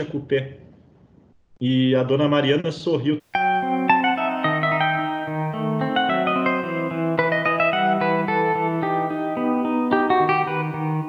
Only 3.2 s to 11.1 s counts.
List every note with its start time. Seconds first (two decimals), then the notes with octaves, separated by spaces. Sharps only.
3.35 F#3 G5
3.63 C4
3.90 C4 A5
4.04 F#5
4.17 D#4 E5
4.44 D#3 D#5
4.63 E5
4.72 D#4
4.81 G5
4.99 D#4
5.27 D#3
5.54 A3
5.81 C4
5.96 F#5
6.08 F#3 E5
6.27 D#5
6.36 C4
6.46 C5
6.63 E3
6.91 E3
7.18 E3 B4
7.32 D#5
7.46 E3 D#5
7.60 E5
7.73 G3 F#5
8.01 E3 B4
8.28 E3 A4
8.55 E3
8.82 D#4 G4
9.10 D#4
9.37 B3
9.65 D#4
9.92 D#4 G4
10.10 F#4
10.20 D#3
10.29 G4
10.47 D#3 B4
10.74 D#3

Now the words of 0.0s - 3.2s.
Acupé. E a Dona Mariana sorriu